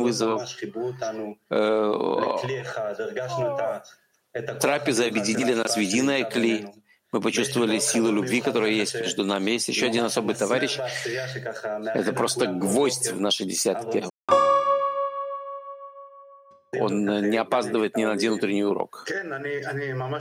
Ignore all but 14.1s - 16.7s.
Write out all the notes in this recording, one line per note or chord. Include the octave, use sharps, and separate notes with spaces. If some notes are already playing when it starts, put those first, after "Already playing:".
C#5 D6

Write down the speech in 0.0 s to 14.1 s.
вызовом, Трапезы объединили нас в единое клей. Мы почувствовали силу любви, которая есть между нами. Есть еще один особый товарищ. Это просто гвоздь в нашей десятке.